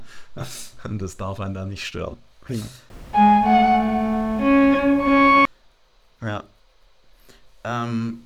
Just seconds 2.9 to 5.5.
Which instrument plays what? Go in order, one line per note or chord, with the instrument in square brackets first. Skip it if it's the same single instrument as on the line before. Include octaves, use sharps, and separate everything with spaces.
[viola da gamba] G#3 [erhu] G#5
[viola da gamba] A3 [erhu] F#5
[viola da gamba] C#4
[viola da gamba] C#4 [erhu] C#6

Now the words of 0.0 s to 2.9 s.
und das darf einen da nicht stören.